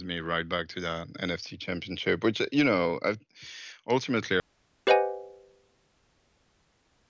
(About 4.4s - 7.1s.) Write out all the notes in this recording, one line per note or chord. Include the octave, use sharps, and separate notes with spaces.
G4 B4 C5 D#5 F#5 G#5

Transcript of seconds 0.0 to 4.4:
me right back to that NFC Championship, which you know, i ultimately